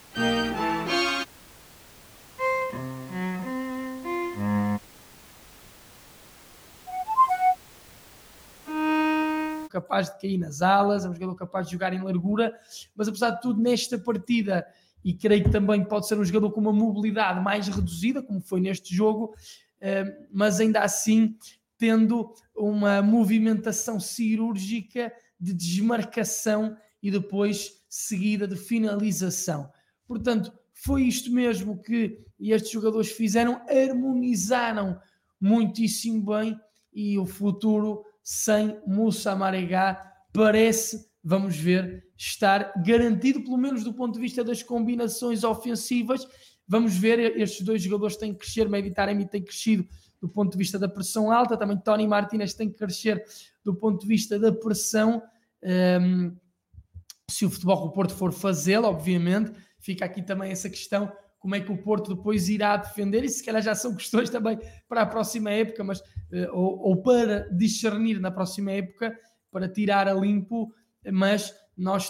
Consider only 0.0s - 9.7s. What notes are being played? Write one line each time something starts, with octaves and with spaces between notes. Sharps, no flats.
B1 A#3 D#4 G4 G6
E3 A3 A5
C#4 F4 C#6 D#6 F6 G6
C5
C3
F#3
C4
F4
G#2
F#5
A5
C6
F#5
D#4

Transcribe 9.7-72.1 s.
capaz de cair nas alas, é um jogador capaz de jogar em largura, mas apesar de tudo, nesta partida, e creio que também pode ser um jogador com uma mobilidade mais reduzida, como foi neste jogo, uh, mas ainda assim tendo uma movimentação cirúrgica de desmarcação e depois seguida de finalização. Portanto, foi isto mesmo que estes jogadores fizeram, harmonizaram muitíssimo bem e o futuro sem Moussa Maregá parece, vamos ver, estar garantido, pelo menos do ponto de vista das combinações ofensivas. Vamos ver, estes dois jogadores têm que crescer, Meditaremi tem crescido do ponto de vista da pressão alta, também Tony Martinez tem que crescer do ponto de vista da pressão. Um, se o Futebol do Porto for fazê-lo, obviamente, fica aqui também essa questão, como é que o Porto depois irá defender, e se calhar já são questões também para a próxima época, mas, uh, ou, ou para discernir na próxima época, para tirar a limpo, mas nós